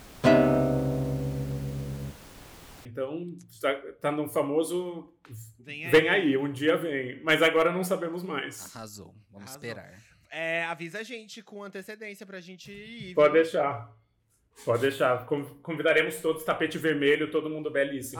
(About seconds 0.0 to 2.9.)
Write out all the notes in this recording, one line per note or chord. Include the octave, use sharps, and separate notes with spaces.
C#2 C3 B3 D#4 E5